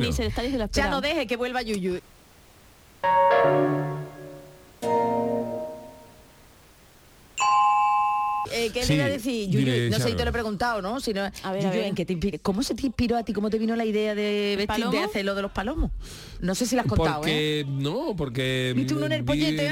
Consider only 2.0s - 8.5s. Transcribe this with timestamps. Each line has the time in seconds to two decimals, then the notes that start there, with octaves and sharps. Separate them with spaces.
3.04 C#5 A#5
3.30 A#4 C#5 D5 E5 F5
3.44 D3 F#4
4.82 E2 A#2 C4 D#5 F5 A#5
7.38 G#5 C6 E7 F7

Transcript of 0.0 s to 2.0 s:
Ni se le está diciendo Ya no deje que vuelva Yuyu.